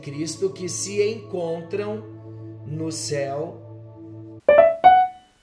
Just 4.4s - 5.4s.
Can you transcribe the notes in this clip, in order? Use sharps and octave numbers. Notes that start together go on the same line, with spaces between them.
D5
E5
F#5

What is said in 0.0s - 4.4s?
Cristo que se encontram no céu